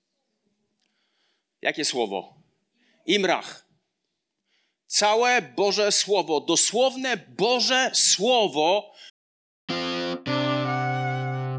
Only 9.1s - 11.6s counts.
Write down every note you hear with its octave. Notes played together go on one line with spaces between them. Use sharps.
C4 F4
C3 D4
F#5